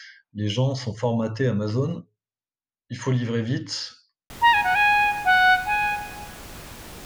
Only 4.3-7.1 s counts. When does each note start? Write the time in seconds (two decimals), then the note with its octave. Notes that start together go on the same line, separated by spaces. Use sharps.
4.42 A#5
4.54 G#5
4.64 F#5
4.75 G#5
5.25 F#5
5.66 G#5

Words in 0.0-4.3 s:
les gens sont formatés Amazon. Il faut livrer vite.